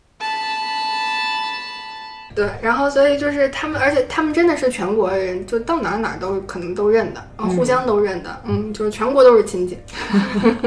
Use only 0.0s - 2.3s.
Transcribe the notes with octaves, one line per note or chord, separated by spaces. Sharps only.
A5 B5